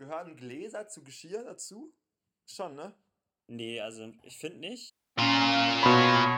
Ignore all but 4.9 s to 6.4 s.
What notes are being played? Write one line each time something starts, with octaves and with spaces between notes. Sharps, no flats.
A#2 C#4 F4
B2 C#5 B5